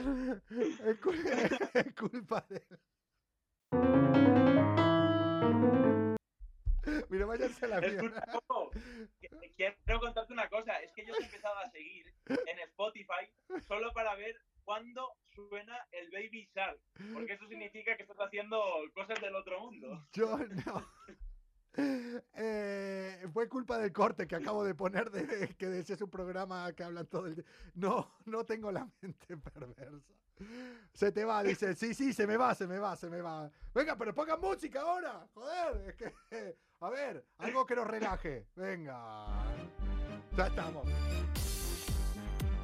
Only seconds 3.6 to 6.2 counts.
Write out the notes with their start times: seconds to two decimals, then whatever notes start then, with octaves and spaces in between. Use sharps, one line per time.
3.72 F2 B3
3.83 C4
3.93 C#3 E3 C#4
4.04 C4
4.14 G#2 C#4
4.25 B3
4.35 E3 C4
4.46 C#4
4.56 G#2 D#4
4.77 E3 E4
4.98 G#2
5.20 E3
5.41 G#2 A#3
5.52 A#3
5.62 E3 B3
5.73 C4
5.83 G#2 A3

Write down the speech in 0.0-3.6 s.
es culpa de